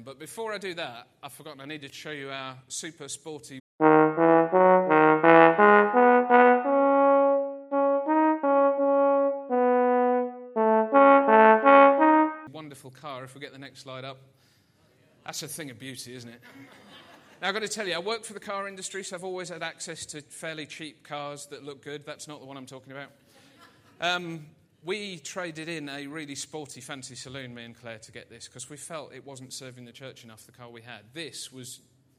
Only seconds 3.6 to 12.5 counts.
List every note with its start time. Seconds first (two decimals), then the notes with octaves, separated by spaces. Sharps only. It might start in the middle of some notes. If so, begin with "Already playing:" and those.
3.81 D#3
4.18 E3
4.53 F#3
4.89 D#3
5.24 E3
5.59 G#3
5.94 B3
6.30 B3
6.66 C#4
7.72 C#4
8.07 D#4
8.44 C#4
8.79 C#4
9.51 B3
10.56 A3
10.93 C#4
11.28 A3
11.64 C#4
11.99 D#4